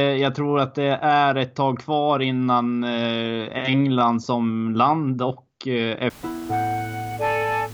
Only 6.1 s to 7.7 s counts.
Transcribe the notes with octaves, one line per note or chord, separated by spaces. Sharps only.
B3 E4
A2 F#5 G6
A4 D5 G#5